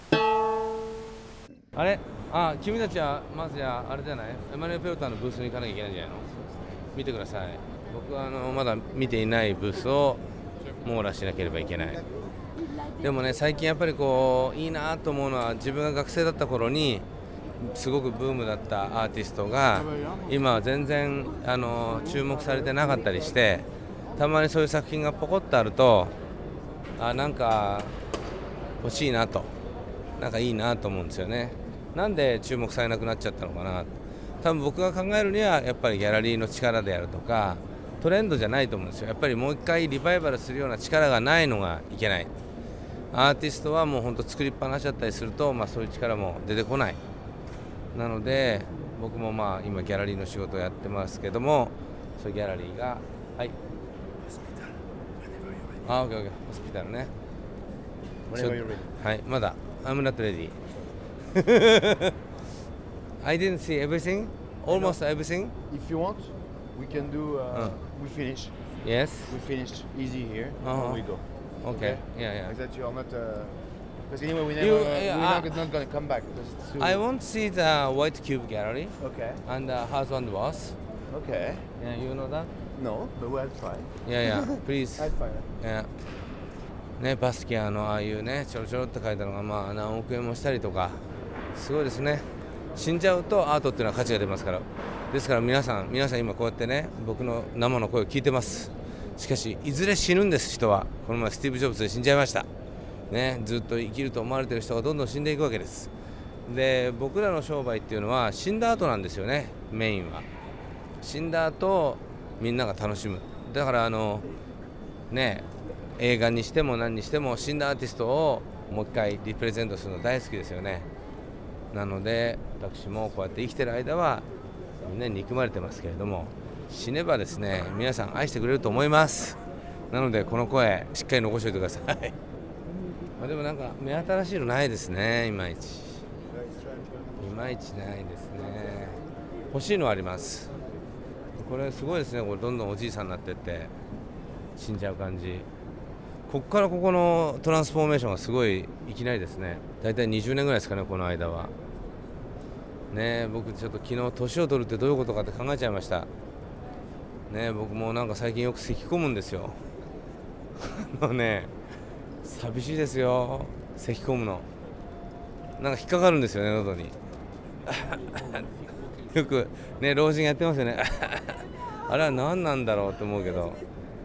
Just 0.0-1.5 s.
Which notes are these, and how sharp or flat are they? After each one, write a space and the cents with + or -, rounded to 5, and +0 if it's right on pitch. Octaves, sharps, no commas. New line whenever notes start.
A3 +25 E5 -35 A5 -30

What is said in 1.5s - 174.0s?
あれ？あ君たちはまずやあれじゃない？エマニュエル・ペルターのブースに行かなきゃいけないんじゃないの？見てください。僕はあのまだ見ていないブースを網羅しなければいけない。でもね最近やっぱりこういいなと思うのは自分が学生だった頃にすごくブームだったアーティストが今は全然あの注目されてなかったりしてたまにそういう作品がポコッとあるとあなんか欲しいなと。なんかいいなと思うんですよね。なんで注目されなくなっちゃったのかな。多分僕が考えるにはやっぱりギャラリーの力であるとかトレンドじゃないと思うんですよ。やっぱりもう一回リバイバルするような力がないのがいけない。アーティストはもう本当作りっぱなしだったりすると、まあ、そういう力も出てこない。なので僕もまあ今ギャラリーの仕事をやってますけどもそういうギャラリーがはい。あ、オッケーオッケー。ホスピタルね Whenever you're ready. はいまだ I'm not ready I didn't see everything almost everything If you want, we can do. Uh, We finish. yes We finished easy here. Uh-huh. and we go. okay yeah yeah Like that, you are not. Because anyway, we never. You- we're yeah, not, I- not gonna come back because it's too. I want to see the White Cube Gallery Okay. and the husband was Okay. yeah you know that No, but we'll try. yeah yeah please I'll find it. いやね、バスキアのああいうねちょろちょろって書いたのがまあ何億円もしたりとかすごいですね。死んじゃうとアートっていうのは価値が出ますから。ですから皆さん皆さん今こうやってね僕の生の声を聞いてます。しかしいずれ死ぬんです人は。この前スティーブ・ジョブズで死んじゃいました。ねずっと生きると思われてる人がどんどん死んでいくわけです。で僕らの商売っていうのは死んだ後なんですよねメインは。死んだ後みんなが楽しむ。だからあのね映画にしても何にしても死んだアーティストをもう一回リプレゼントするの大好きですよね。なので私もこうやって生きてる間はみんなに憎まれてますけれども死ねばですね皆さん愛してくれると思います。なのでこの声しっかり残しておいてください。までもなんか目新しいのないですねいまいち。いまいちないですね。欲しいのはあります。これすごいですねこれどんどんおじいさんになってって死んじゃう感じ。ここからここのトランスフォーメーションがすごいいきなりですね。大体20年ぐらいですかねこの間は。ね僕ちょっと昨日年を取るってどういうことかって考えちゃいました。ね僕もなんか最近よく咳き込むんですよ。あのね寂しいですよ。咳き込むの。なんか引っかかるんですよね喉に。よくね老人やってますよね。あれは何なんだろうと思うけど。